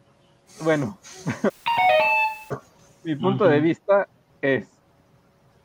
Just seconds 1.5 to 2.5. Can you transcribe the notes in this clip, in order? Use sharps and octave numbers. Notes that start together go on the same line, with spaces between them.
A#5
F#5
D#5
A5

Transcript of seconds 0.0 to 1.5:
Bueno,